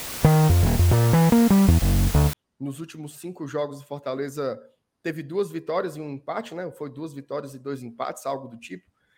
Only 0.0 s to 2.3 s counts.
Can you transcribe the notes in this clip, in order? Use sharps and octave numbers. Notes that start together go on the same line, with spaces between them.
D#3
F2
D#1
F2
A#2
E3
A#3
G3
E2
F#1
D2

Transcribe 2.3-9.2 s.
nos últimos cinco jogos do Fortaleza teve duas vitórias e um empate, né? Foi duas vitórias e dois empates, algo do tipo.